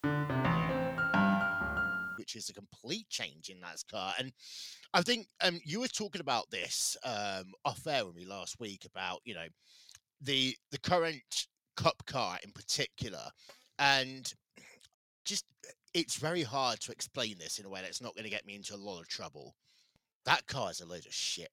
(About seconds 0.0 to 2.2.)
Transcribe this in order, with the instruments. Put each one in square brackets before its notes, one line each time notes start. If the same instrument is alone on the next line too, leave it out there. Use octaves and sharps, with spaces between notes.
[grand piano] D3
C3
A1
C4
F6
G2
F6
D1
F6